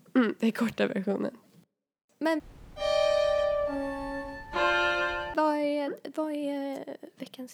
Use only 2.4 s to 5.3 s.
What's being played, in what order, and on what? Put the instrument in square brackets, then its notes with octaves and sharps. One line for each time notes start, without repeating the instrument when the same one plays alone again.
[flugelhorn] D5 [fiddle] D#5 G5
[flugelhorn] C#4 [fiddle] A5
[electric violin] F4 C5 [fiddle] D5 [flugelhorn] A5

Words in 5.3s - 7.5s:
vad är, vad är veckans